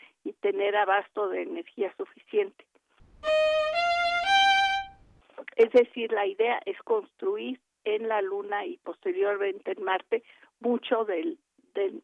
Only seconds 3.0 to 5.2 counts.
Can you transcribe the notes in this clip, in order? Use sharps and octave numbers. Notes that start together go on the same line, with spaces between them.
D#5
F5
G5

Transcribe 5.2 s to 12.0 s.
Es decir, la idea es construir en la Luna y posteriormente en Marte mucho del,